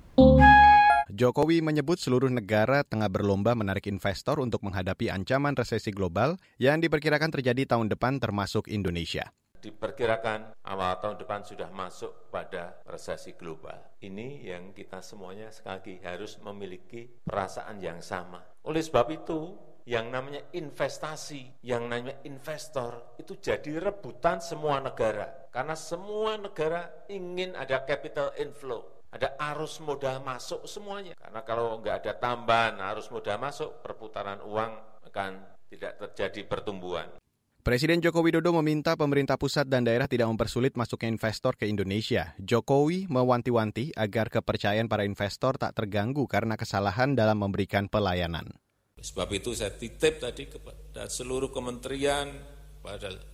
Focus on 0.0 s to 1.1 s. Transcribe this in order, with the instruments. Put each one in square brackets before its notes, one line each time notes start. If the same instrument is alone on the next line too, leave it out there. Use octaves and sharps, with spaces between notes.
[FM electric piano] D2 C4
[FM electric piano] C#2 [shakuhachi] G#5
[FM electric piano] C#7
F5